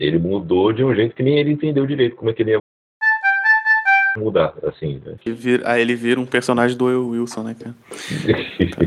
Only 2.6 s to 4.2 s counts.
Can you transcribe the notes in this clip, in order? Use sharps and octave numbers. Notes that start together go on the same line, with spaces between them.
A5
G5
A5
A5
G5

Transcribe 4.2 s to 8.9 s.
mudar, assim. Né? Ele vira, aí ele vira um personagem do Will Wilson, né, cara?